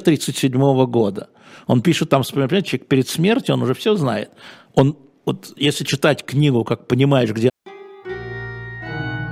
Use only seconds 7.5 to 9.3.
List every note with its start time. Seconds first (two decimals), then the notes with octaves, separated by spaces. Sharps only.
7.66 G4 G#4
8.05 A#1 F#4 G4 A#4
8.82 A#1 C3 D#3 E4 F#5 G#5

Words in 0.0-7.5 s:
1937 года. Он пишет там, вспоминает, человек перед смертью, он уже все знает. Он вот если читать книгу, как понимаешь, где